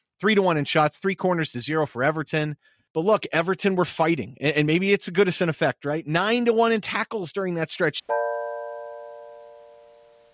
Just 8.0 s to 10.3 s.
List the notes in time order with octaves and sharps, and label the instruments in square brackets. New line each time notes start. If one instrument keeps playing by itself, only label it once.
[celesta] A#4 D5 F5 A5 B5 G6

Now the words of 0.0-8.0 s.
Three to one in shots, three corners to zero for Everton. But look, Everton were fighting, and, maybe it's a Goodison effect, right? Nine to one in tackles during that stretch.